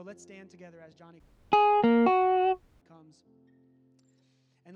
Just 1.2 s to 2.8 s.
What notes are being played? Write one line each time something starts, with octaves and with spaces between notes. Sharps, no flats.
G#4
A#3
F#4